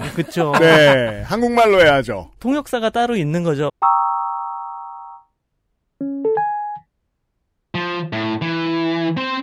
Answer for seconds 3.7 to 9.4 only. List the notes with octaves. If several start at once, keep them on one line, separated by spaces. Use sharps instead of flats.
G5 A#5 C#6 D#6 E6
C#4
A4
G#5
F3
A2
E3
C4 C5